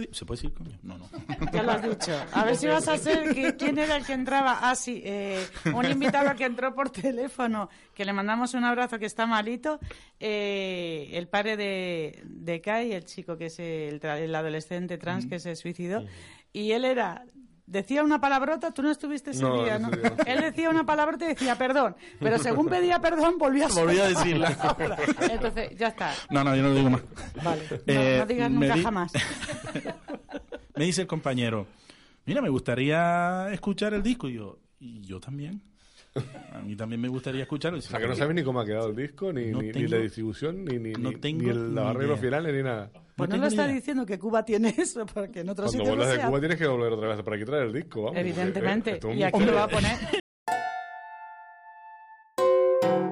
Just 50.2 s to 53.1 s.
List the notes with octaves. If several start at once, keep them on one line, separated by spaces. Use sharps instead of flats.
F5 F#5 A5
F#4 C5
D3 E3 F#3